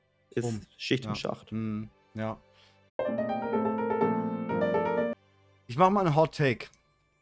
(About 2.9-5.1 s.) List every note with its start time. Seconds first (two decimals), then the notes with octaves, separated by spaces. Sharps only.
2.99 C5
3.05 A#2 A3 C4 D5
3.18 D#5
3.29 G5
3.42 A#4
3.53 A2 A3 C4 A4
3.65 A4
3.78 A#4
3.90 A4
4.01 A#2 F3 A3 C4 A4
4.49 G2 F3 A3 C4 A#4
4.61 D5
4.74 A4
4.85 A#4
4.97 A#3 D5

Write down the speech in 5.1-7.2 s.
Ich mache mal einen Hot Take.